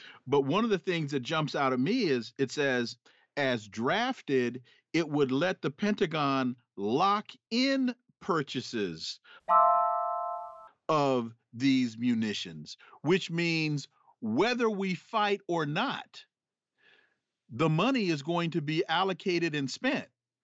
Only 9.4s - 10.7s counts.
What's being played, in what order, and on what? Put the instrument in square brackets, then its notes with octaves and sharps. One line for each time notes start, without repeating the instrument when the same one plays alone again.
[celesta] E5 F5 A5 C6 D6 E6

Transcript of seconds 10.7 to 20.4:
of these munitions, which means whether we fight or not, the money is going to be allocated and spent.